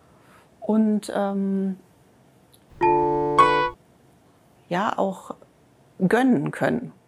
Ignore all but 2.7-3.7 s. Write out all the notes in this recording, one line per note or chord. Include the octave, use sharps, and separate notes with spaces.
D3 F4 A5
B4 C#6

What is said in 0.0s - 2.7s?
Und ähm,